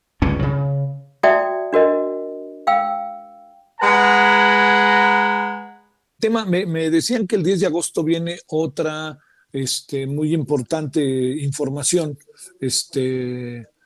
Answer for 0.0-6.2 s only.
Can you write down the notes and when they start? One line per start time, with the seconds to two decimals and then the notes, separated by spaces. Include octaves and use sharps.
0.22 C#2 G2 D3 C#4
0.42 C#3
1.23 F#4 D5 E5 G5 A5 D#6
1.73 D4 F#4 A#4 D#5
2.67 F5 G5 E6
3.80 G#3 B4 F#5 G#5 A#5 B5